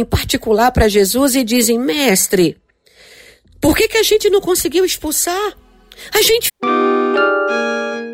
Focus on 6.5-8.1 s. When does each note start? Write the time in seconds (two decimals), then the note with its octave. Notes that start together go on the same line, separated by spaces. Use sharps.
6.63 B3 D#4 F4 G4 D6
7.14 G#4 D5 F6
7.47 A#3 G#5